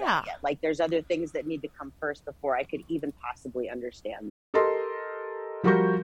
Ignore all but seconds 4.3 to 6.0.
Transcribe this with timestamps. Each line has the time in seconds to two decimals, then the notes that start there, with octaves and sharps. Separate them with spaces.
4.54 G4 A4 A#4 D#5 C6
5.63 F3 G3 F#4 A#4 C#6 G6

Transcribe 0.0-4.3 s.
that yet. Like there's other things that need to come first before I could even possibly understand